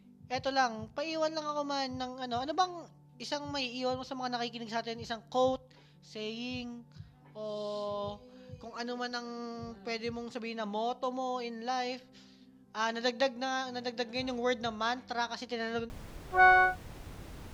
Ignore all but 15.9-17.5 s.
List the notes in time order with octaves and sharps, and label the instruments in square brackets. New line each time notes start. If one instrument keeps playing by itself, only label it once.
[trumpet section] F#4 C#5 F#5